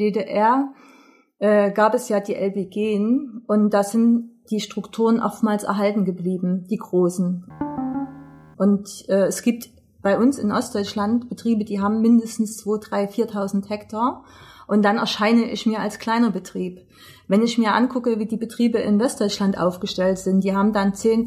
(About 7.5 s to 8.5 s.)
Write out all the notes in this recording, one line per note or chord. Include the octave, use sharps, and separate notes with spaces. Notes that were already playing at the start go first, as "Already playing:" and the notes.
Already playing: D#2
D4
C4
C#4